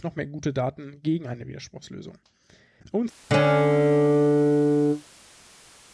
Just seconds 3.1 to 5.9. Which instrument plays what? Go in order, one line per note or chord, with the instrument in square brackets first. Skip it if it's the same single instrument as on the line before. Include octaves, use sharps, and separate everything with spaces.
[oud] D3 C#4